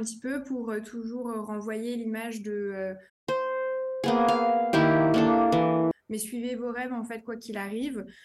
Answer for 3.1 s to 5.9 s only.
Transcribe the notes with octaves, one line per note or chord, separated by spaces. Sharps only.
C5
A#3 B3 G#4
F5
D#3 A#3 E4 G4
A#3 D4 A4
E3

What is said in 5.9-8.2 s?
mais suivez vos rêves en fait quoi qu'il arrive.